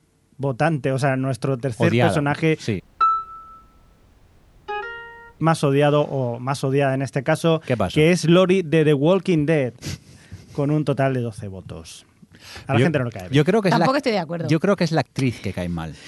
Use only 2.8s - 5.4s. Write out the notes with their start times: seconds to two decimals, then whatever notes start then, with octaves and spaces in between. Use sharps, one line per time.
3.01 E6
4.68 G#4
4.82 A#4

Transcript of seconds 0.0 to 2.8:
votante, o sea, nuestro tercer Odiada, personaje sí.